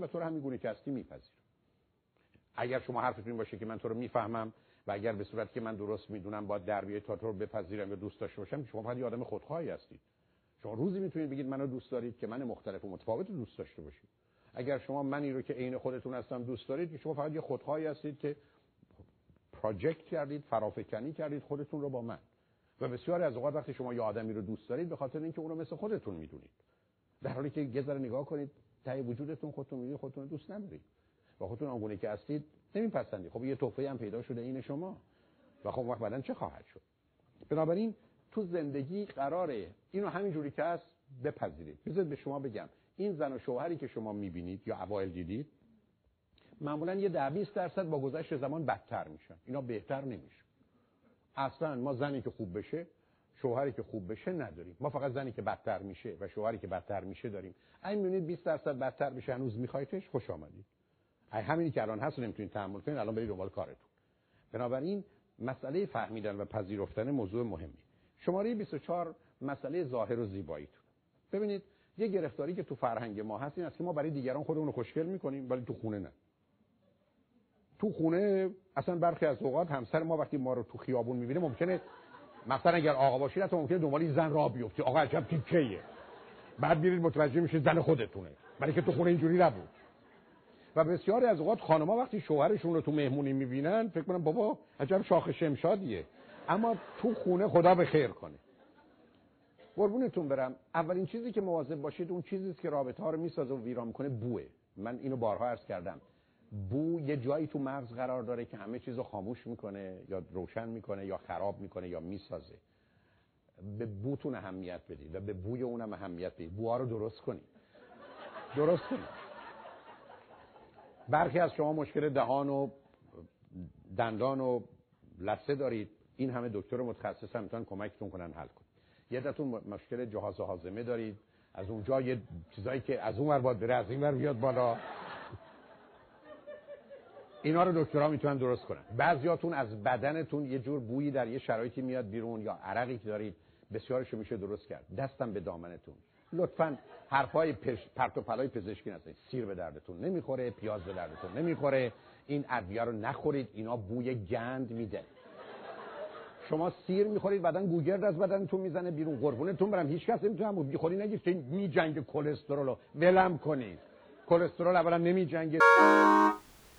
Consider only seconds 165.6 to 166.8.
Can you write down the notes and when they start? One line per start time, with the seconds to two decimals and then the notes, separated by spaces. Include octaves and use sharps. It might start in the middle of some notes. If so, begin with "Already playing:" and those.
Already playing: A#4 C#5
165.76 G#3 D#4 F#4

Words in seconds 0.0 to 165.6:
و تو رو همین گونه که هستی میپذیرم. اگر شما حرفتون باشه که من تو رو می‌فهمم و اگر به صورت که من درست می‌دونم با در تا تو رو بپذیرم یا دوست داشته باشم شما فقط یه آدم خودخواهی هستید. شما روزی می‌تونید بگید منو دوست دارید که من مختلف و متفاوت دوست داشته باشید اگر شما منی رو که عین خودتون هستم دوست دارید شما فقط یه خودخواهی هستید که پراجکت کردید فرافکنی کردید خودتون رو با من. و بسیاری از اوقات وقتی شما یه آدمی رو دوست دارید به خاطر اینکه اون رو مثل خودتون می‌دونید. در حالی که یه نگاه کنید ته وجودتون خودتون می‌دونید خودتون دوست ندارید. و خودتون آنگونه که هستید نمیپسندید. خب یه توفه هم پیدا شده این شما. و خب وقت بعدن چه خواهد شد؟ بنابراین تو زندگی قراره اینو همینجوری که هست بپذیرید. بذارید به شما بگم. این زن و شوهری که شما می‌بینید یا اوایل دیدید معمولا یه ده 20 درصد با گذشت زمان بدتر میشن. اینا بهتر نمیشه اصلا ما زنی که خوب بشه شوهری که خوب بشه نداریم. ما فقط زنی که بدتر میشه و شوهری که بدتر میشه داریم. اگه می‌بینید 20 درصد بدتر بشه هنوز میخوایدش خوش آمدید. ای همینی که الان هست نمی‌تونید تحمل کنید الان برید دنبال کارتون. بنابراین مسئله فهمیدن و پذیرفتن موضوع مهمی. شماره 24 مسئله ظاهر و زیباییتون ببینید یه گرفتاری که تو فرهنگ ما هست این است که ما برای دیگران خودمون رو خوشگل می‌کنیم ولی تو خونه نه. تو خونه اصلا برخی از اوقات همسر ما وقتی ما رو تو خیابون می‌بینه ممکنه مثلا اگر آقا باشید حتی ممکنه دنبال زن را بیفتی آقا عجب تیکیه بعد میرید متوجه میشه زن خودتونه. برای که تو خونه اینجوری نبود. و بسیاری از اوقات خانم‌ها وقتی شوهرشون رو تو مهمونی می‌بینن فکر کنن بابا عجب شاخ شمشادیه. اما تو خونه خدا به خیر کنه. قربونتون برم. اولین چیزی که مواظب باشید اون چیزی که رابطه ها رو می‌سازه و ویران می‌کنه بوه. من اینو بارها عرض کردم. بو یه جایی تو مغز قرار داره که همه چیز رو خاموش می‌کنه یا روشن می‌کنه یا خراب می‌کنه یا می‌سازه. به بوتون اهمیت بدید و به بوی اونم اهمیت بدید. بوها رو درست کنید. درست کنید. برخی از شما مشکل دهان و دندان و لثه دارید. این همه دکتر متخصص هم می‌تونن کمکتون کنن حل کن یه دتون مشکل جهاز هاضمه دارید. از اونجا یه چیزایی که از اون ور باید بره از این ور بیاد بالا. اینا رو دکترها می‌تونن درست کنن. بعضیاتون از بدنتون یه جور بویی در یه شرایطی میاد بیرون یا عرقی که دارید بسیارش میشه درست کرد. دستم به دامنتون. لطفا حرفای پرت و پلای پزشکی نزنید. سیر به دردتون نمی‌خوره پیاز به دردتون نمی‌خوره. این ادویه رو نخورید. اینا بوی گند میده. شما سیر می‌خورید بعدا گوگرد از بدنتون می‌زنه بیرون. قربونتون برم هیچ کس نمی‌تونه هم بخوری نگید که می جنگ کلسترول رو. ولم کنید. کلسترول اولا نمی جنگ